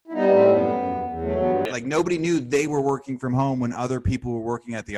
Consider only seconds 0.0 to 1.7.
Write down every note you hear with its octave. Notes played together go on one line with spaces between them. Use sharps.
E4
G3 B3 D#4
A2 A3 C4
F#2 B3
F#2
E2
E2
F#3 A3
G2 B3